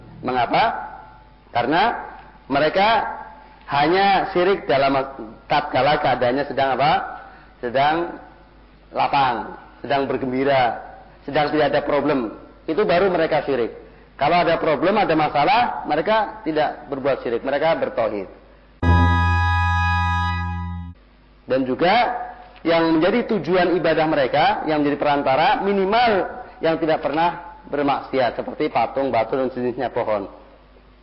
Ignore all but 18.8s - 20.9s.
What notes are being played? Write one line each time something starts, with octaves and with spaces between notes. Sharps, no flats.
F2 G#5 B5 D#6